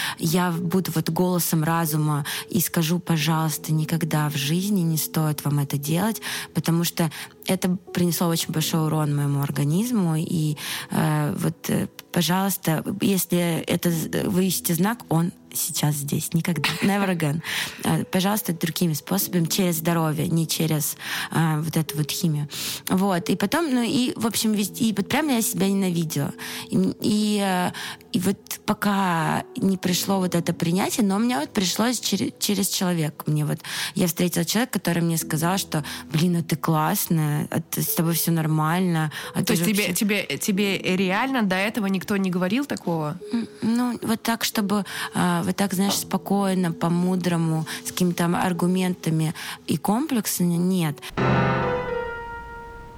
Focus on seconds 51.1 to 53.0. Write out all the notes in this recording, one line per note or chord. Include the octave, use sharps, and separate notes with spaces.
E2 C3 F3 G3 G#3
B4
A#4